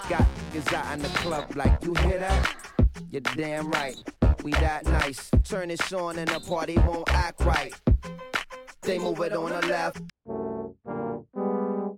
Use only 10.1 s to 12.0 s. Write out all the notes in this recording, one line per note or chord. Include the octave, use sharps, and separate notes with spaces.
C2 F#2 A3
B1 F#2 A#2 D3 G3 A#3
G3 G#3 B3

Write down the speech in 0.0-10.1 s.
Got niggas out in the club like, you hear that? You're damn right, we that nice. Turn this on and the party won't act right. They move it on the left.